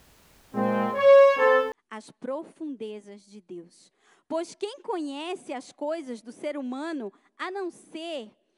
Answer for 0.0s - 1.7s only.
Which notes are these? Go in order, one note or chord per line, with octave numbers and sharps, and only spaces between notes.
A#2 G#3 C4
C#5
C4 A4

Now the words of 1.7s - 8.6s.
as profundezas de Deus. Pois quem conhece as coisas do ser humano a não ser